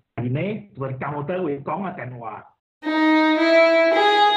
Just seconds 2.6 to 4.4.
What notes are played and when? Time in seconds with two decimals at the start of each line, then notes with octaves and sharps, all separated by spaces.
2.84 D#4
3.37 E4
3.93 G#4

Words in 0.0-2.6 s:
สีนี้ตัวกำมอเตอร์วิ่งก้องมาแต่หัว